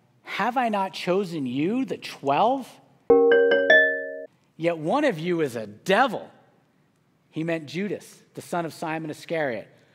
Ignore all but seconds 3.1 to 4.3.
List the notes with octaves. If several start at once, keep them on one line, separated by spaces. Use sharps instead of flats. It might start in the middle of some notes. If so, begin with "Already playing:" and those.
Already playing: C#4 G4 A#4
C#5
C#5
D#5